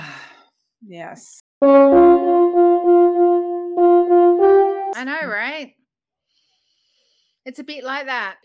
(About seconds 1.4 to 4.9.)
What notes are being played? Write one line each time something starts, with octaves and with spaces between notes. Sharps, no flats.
C#4
F4
F4
F4
F4
F4
F4
F4
G4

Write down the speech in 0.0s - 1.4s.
yes.